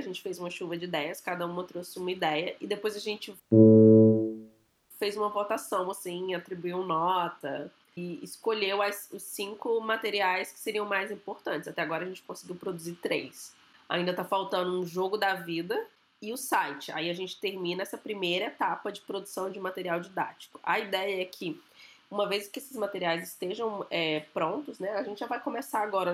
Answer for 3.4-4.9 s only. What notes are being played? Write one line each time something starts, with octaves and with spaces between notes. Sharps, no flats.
A2